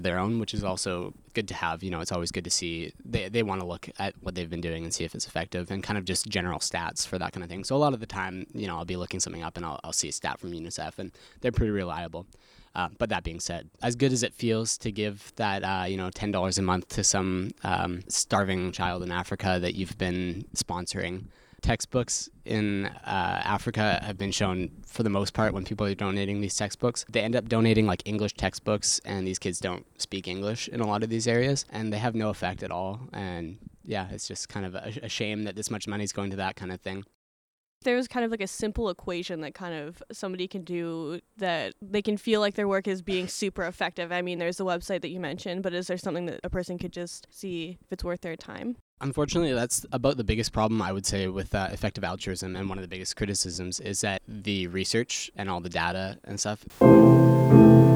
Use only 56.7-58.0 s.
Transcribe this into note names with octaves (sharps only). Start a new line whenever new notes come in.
C3 E3 A3 C5
C3 E3 A3